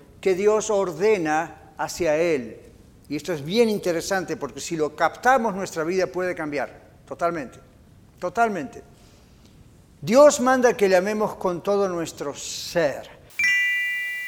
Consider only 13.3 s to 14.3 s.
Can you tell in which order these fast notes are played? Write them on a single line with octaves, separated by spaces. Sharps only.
D7 B6 F7